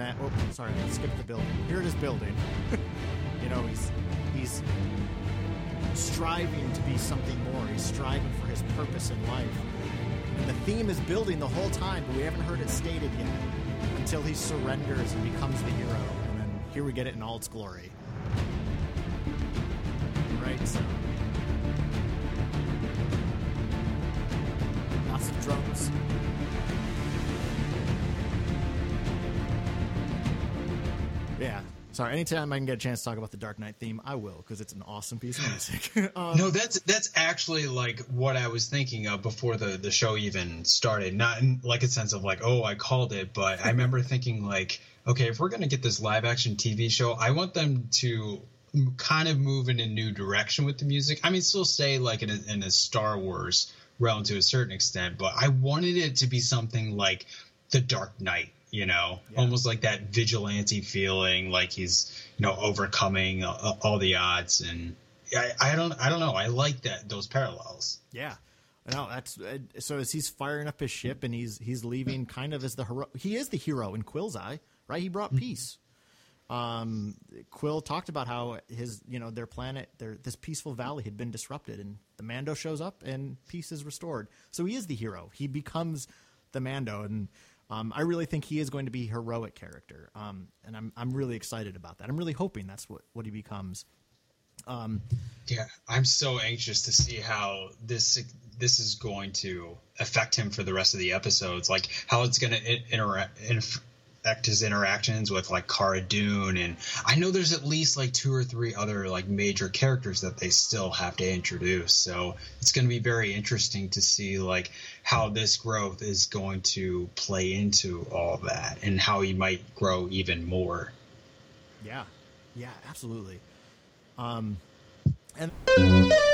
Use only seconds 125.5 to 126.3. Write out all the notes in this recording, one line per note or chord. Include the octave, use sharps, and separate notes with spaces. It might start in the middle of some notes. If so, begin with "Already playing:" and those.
C5
F#2 B4
D#5
D5